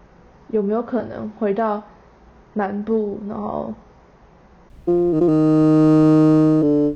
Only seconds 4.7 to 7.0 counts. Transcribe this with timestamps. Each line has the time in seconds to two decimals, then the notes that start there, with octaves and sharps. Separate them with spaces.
4.87 F3
5.13 D#3
5.21 F3
5.28 D#3
6.62 D3